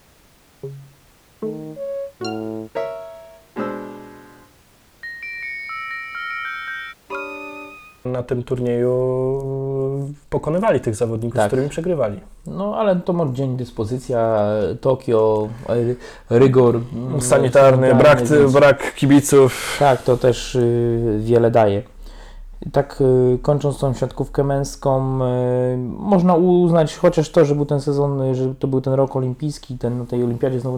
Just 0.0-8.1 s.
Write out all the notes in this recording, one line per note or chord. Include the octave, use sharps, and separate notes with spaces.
C#3
D#3 A3
C#5
A2 F#4 F6
A#4 C#5 E5
B2 G#3 D4 C5 E6
A#6
D7
C#7
E6
A#6
F6
D7
G6
G6
D4 G4 C#5 B5 C#6 D#6 F6 D#7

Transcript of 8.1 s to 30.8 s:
na tym turnieju pokonywali tych zawodników, Tak. z którymi przegrywali. No ale to może dzień dyspozycja, Tokio, ry- rygor mm, Sanitarny, brak, więc- brak kibiców. Tak, to też y, wiele daje. Tak y, kończąc tą siatkówkę męską, y, można uznać chociaż to, że był ten sezon, że to był ten rok olimpijski, ten, na tej olimpiadzie znowu